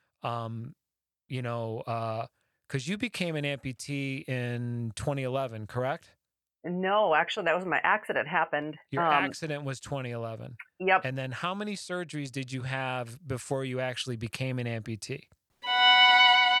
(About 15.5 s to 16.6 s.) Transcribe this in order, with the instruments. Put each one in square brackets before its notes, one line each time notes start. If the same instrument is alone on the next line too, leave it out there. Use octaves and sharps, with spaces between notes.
[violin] F#5 B5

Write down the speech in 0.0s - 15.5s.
Um, you know, because you became an amputee in 2011, correct? No, actually, that was my accident happened. Your um, accident was 2011. Yep. And then how many surgeries did you have before you actually became an amputee?